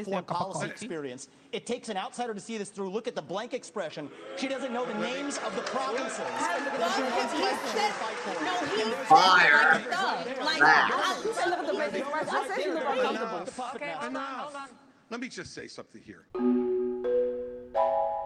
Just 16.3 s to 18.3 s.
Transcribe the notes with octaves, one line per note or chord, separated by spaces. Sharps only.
B3 F#4
B4
C#5 E5 G5 G#5 B5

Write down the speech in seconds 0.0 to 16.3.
foreign policy experience. It takes an outsider to see this through. Look at the blank expression. She doesn't know the names of the provinces. that she wants to actually fight for. No, he And said there's- Fire. like stuff. Like, That. I- You said look at the blank expression. I said she looked uncomfortable. The puppet master. Enough. Let me just say something here.